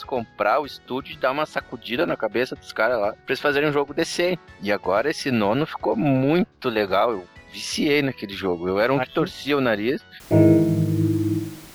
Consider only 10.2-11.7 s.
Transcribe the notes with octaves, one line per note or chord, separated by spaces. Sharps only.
G#2 D#3 E3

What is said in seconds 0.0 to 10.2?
comprar o estúdio e dar uma sacudida na cabeça dos caras lá pra eles fazerem um jogo decente. E agora esse nono ficou muito legal. Eu viciei naquele jogo. Eu era um que torcia o nariz.